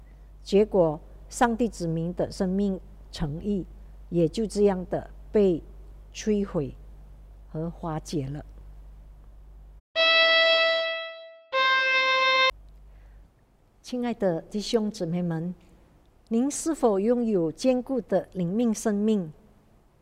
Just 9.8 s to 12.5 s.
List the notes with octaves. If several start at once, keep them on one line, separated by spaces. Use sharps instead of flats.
E5
C5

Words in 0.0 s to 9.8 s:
结果上帝子民的生命诚意也就这样的被摧毁和化解了。